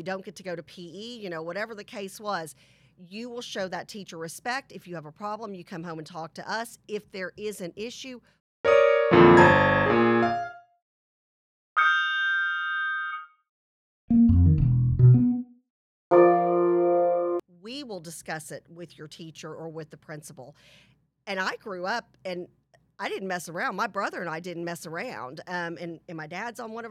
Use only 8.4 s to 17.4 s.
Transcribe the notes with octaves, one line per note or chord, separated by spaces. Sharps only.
A#4 C#5 D5 D#6
F2 A#2 D3 E3 F3
G1 C5 A5 A#5 G#6
A#2 G#4
F5
D#6 F6 G6 C#7
A#3
F2
D#3
E1
B2
B3
F3 A#4 D5